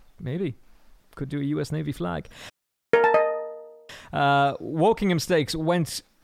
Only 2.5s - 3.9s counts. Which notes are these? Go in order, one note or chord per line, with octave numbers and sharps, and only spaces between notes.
A#4
A5
D#5